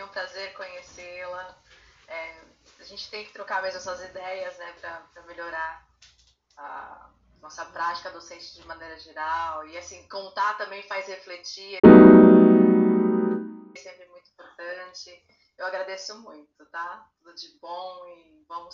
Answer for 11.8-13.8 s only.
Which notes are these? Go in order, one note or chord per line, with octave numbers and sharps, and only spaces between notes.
F#3 G3 A3 B3 D#4